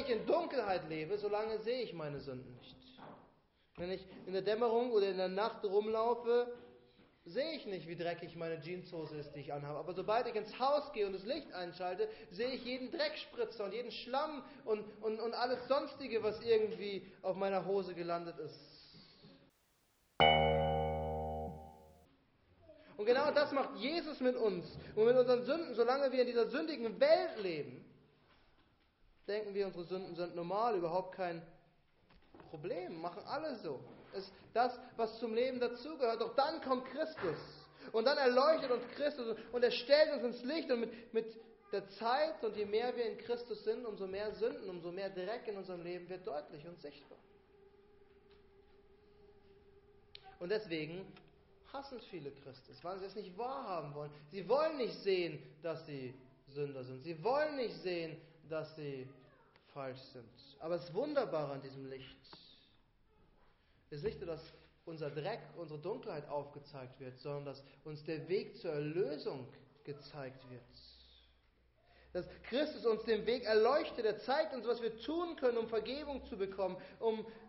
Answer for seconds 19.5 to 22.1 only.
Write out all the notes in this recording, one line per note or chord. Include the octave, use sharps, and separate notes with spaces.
D#2 F#5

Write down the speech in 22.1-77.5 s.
Und genau das macht Jesus mit uns und mit unseren Sünden. Solange wir in dieser sündigen Welt leben, denken wir, unsere Sünden sind normal, überhaupt kein Problem, machen alle so. Ist das, was zum Leben dazugehört. Doch dann kommt Christus. Und dann erleuchtet uns Christus und er stellt uns ins Licht. Und mit, mit der Zeit und je mehr wir in Christus sind, umso mehr Sünden, umso mehr Dreck in unserem Leben wird deutlich und sichtbar. Und deswegen hassen viele Christus, weil sie es nicht wahrhaben wollen. Sie wollen nicht sehen, dass sie Sünder sind. Sie wollen nicht sehen, dass sie falsch sind. Aber das Wunderbare an diesem Licht ist nicht nur, dass unser Dreck, unsere Dunkelheit aufgezeigt wird, sondern dass uns der Weg zur Erlösung gezeigt wird. Dass Christus uns den Weg erleuchtet, er zeigt uns, was wir tun können, um Vergebung zu bekommen, um,